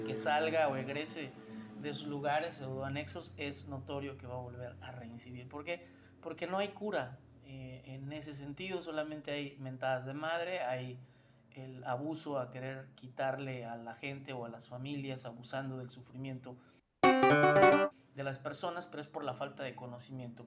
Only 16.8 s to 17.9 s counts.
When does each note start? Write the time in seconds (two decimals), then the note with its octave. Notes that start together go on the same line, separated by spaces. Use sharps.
17.03 C4 F#4
17.23 G4
17.30 D3
17.43 F#4
17.56 G3
17.62 F#4
17.72 D4